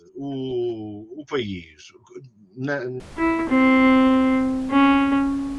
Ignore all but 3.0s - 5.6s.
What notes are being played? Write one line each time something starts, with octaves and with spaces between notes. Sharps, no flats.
E4
C4
C#4